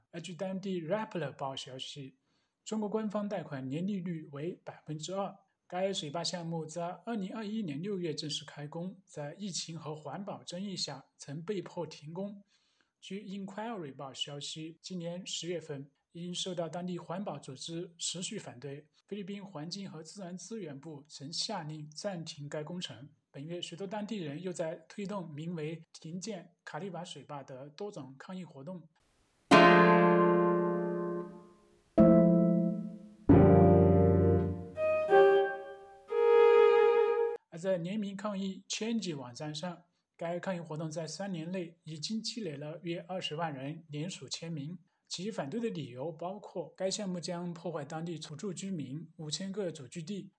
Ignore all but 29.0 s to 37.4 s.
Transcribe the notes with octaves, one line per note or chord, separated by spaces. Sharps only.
F3 G#3 A3 D4 F4
F3 G#3 A3 E4 C5 E5
F#2 A#2 D3 F3 G3
D#5
G4 C#5
G#4 A#4